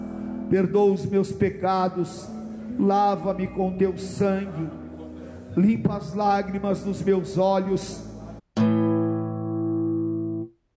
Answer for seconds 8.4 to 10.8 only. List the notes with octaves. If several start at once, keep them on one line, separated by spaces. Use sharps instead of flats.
A2 E3